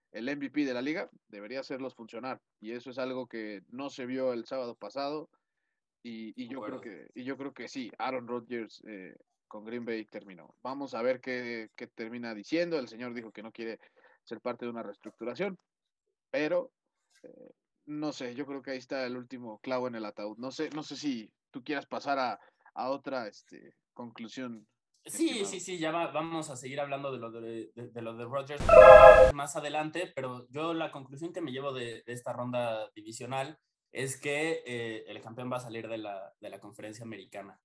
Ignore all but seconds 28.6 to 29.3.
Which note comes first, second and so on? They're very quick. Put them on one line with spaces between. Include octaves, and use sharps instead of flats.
E5 D#5 C5 G#5